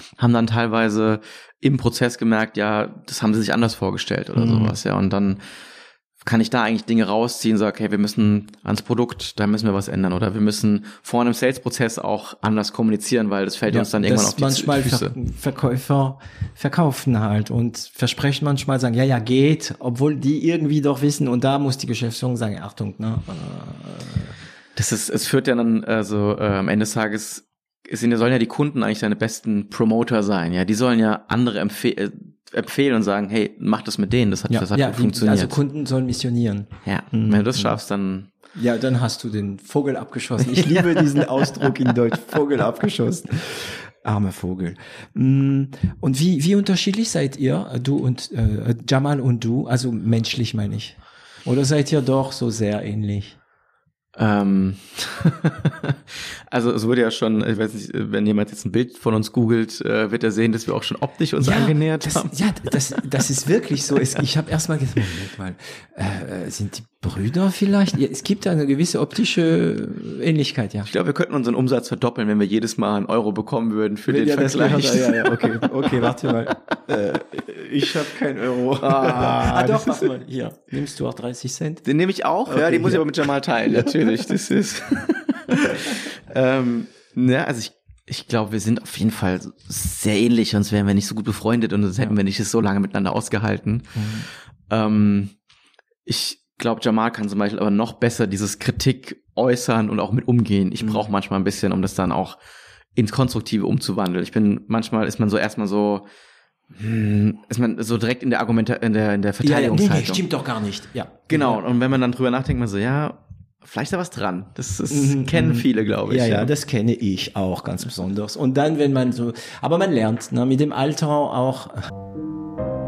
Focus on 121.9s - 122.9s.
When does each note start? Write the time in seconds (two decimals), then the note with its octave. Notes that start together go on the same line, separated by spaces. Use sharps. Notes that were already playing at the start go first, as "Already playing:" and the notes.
Already playing: G2
122.15 D#3
122.58 C2 C5 D#5